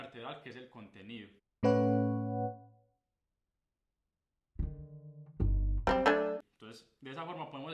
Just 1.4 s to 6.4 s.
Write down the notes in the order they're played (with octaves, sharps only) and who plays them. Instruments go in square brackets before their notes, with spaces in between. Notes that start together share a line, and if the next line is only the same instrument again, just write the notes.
[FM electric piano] A2 A3 C#4 B4 C#5 F#5
[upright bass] D3 D#3
G1 D#4
[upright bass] F#3 [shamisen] G3 C4 G4
[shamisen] A3 D4 G#5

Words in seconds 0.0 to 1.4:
vertebral, que es el contenido.